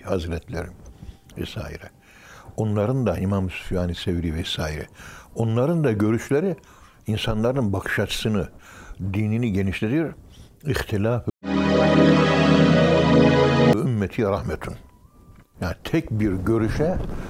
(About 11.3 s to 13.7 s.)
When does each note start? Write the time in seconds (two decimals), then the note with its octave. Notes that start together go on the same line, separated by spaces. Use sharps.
11.41 E2 D#3 G3 C#4 B4 D#5
11.95 C#5 E5
12.49 E2 C#3 E3 A#3 B4 D#5
13.03 G#4 B4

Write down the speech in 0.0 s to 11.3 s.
Hazretleri vesaire. Onların da İmam-ı Süfyan-ı Sevri vesaire. Onların da görüşleri insanların bakış açısını, dinini genişletir. İhtilaf-ı